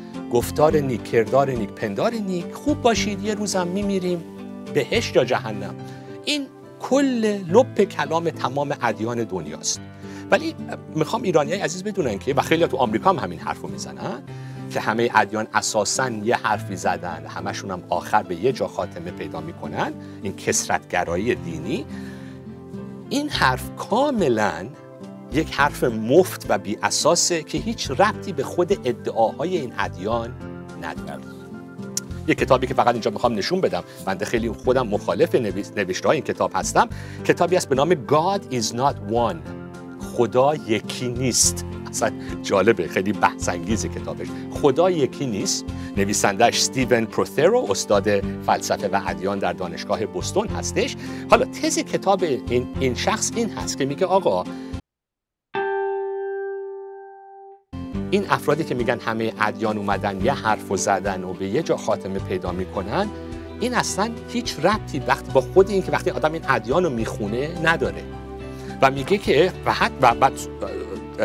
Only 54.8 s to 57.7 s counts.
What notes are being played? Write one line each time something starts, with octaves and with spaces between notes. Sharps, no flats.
G4 A5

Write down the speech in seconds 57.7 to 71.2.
این افرادی که میگن همه ادیان اومدن یه حرف و زدن و به یه جا خاتمه پیدا می‌کنن این اصلا هیچ ربطی وقتی با خود این که وقتی آدم این ادیان رو می‌خونه نداره. و میگه که و حتی و بعد